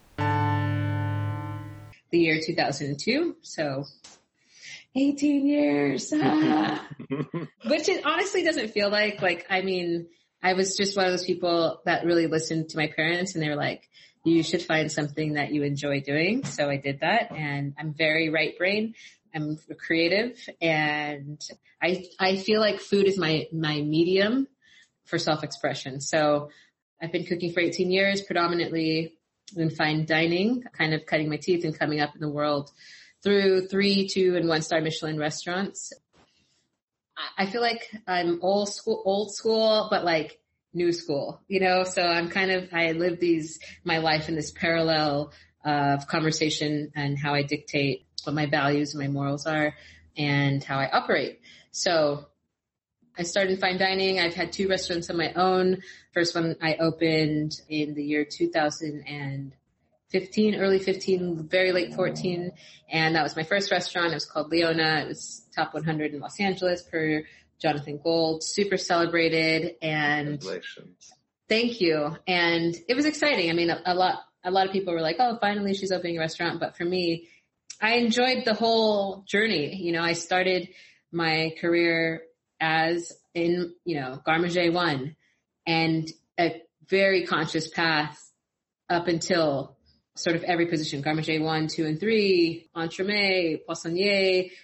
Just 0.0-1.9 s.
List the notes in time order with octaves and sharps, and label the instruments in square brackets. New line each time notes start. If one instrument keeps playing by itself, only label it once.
[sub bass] G#2 [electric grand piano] D3 A5